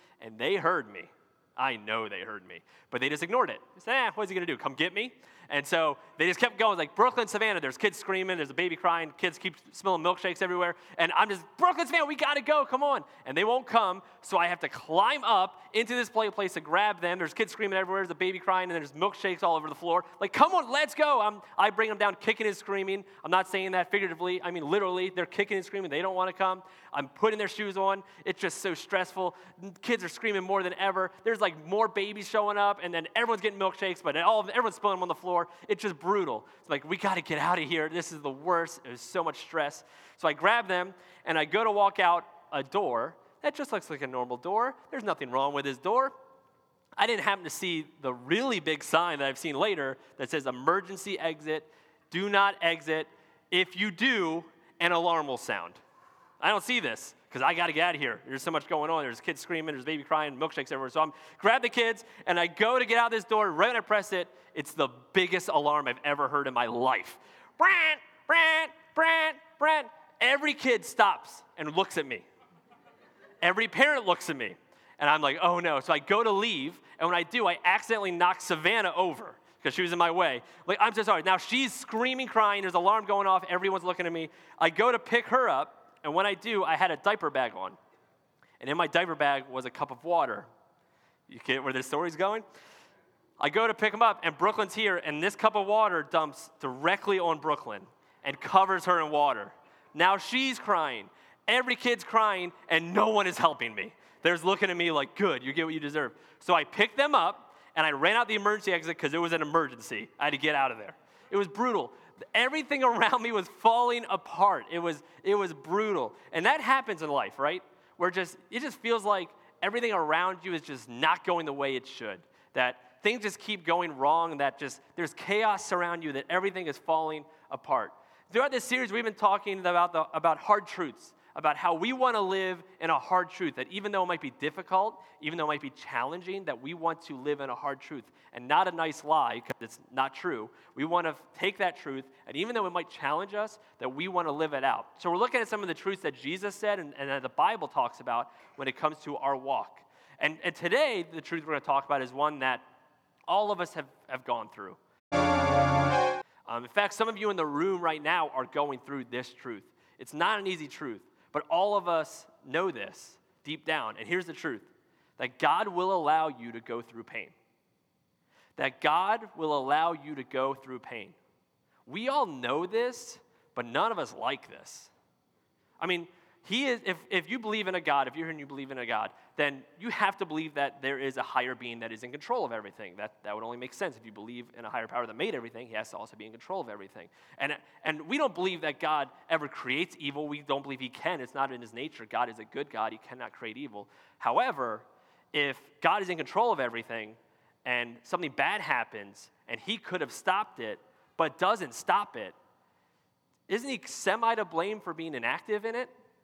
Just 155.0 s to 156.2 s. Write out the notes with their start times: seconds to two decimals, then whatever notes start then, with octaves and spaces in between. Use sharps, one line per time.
155.12 F2 C#3 D4 C#5 F5 D6
155.88 F#4 C5 G5 G#5